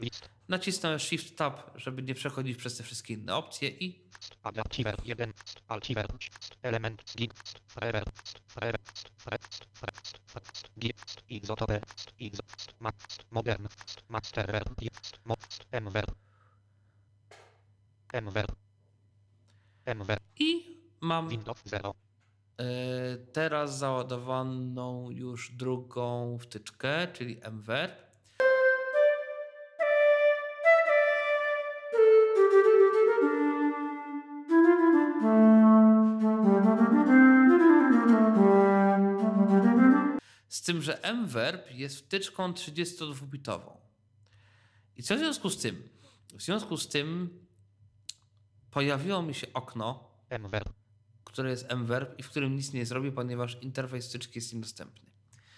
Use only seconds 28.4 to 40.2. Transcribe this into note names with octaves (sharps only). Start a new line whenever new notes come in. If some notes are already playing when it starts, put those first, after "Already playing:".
Already playing: C5
D5
E5
D5
E5
E5
D5
A#4
A4
G4
G4
A4
G4
A4
A#4
D4
E4
F4
E4
D4
A3
A3
G3
A3
A#3
D4
C4
F4
E4
D4
C4
A#3
A#3
A3
G3
A3
G3
G3
A#3
C4
D4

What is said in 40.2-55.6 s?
Z tym, że mverb jest wtyczką 32-bitową. I co w związku z tym? W związku z tym pojawiło mi się okno, Mver. które jest mverb i w którym nic nie zrobię, ponieważ interfejs wtyczki jest niedostępny.